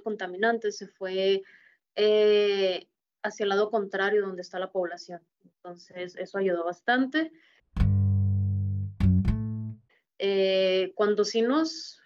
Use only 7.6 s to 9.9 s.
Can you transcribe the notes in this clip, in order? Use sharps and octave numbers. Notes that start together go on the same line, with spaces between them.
G2 D3
F#2 F#3
A2 A3